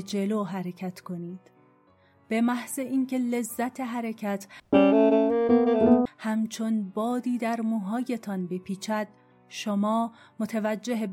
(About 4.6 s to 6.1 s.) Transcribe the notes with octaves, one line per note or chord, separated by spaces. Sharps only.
G3 C#4
A3
A3
A#3
A#3 B3
A#3
A3
A#3
B3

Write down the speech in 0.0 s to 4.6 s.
جلو حرکت کنید. به محض اینکه لذت حرکت